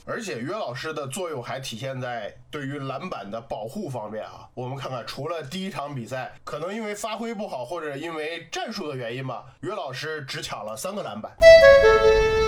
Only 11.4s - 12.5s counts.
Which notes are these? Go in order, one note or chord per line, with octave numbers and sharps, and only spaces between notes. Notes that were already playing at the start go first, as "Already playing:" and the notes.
E5
C#5
A4
A4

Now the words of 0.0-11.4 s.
而且约老师的作用还体现在对于篮板的保护方面啊。我们看看，除了第一场比赛，可能因为发挥不好或者因为战术的原因吧，约老师只抢了三个篮板。